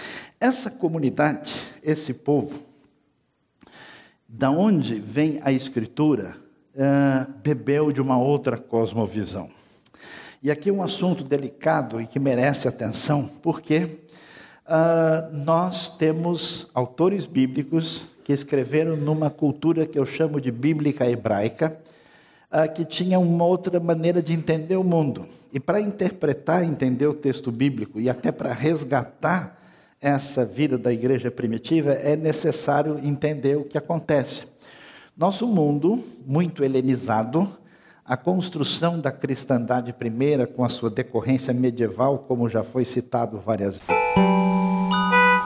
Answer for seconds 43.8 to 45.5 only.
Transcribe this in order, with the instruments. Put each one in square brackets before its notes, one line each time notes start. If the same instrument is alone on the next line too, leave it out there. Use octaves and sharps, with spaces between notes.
[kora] A4 B4 F5 [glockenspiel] G#5 A5 D7
[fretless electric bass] F#3 [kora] G3 [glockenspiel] B5
[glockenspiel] B5 D#6 F#6
[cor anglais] B4